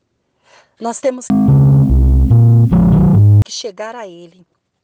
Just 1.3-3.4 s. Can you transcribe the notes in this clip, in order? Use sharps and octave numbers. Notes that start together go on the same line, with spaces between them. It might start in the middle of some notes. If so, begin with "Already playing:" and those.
Already playing: G#3 C4
C#3
C2
A#2
A#1 F3 G#3
D#3 F#3
G#2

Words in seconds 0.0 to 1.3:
Nós temos